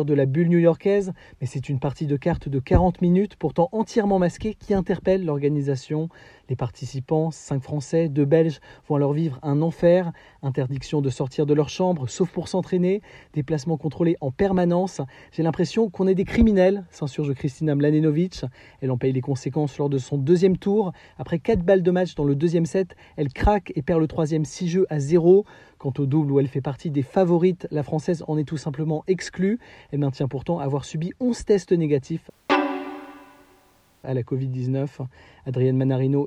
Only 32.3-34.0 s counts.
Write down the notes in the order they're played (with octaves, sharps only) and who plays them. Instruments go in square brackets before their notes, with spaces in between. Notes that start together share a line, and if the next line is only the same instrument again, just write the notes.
[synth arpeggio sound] C#4 D4 F#4 G5 B5 E7